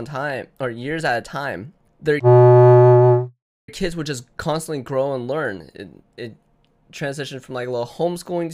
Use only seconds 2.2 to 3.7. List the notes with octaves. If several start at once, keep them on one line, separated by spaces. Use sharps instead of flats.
B2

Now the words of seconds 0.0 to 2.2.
time or years at a time. Their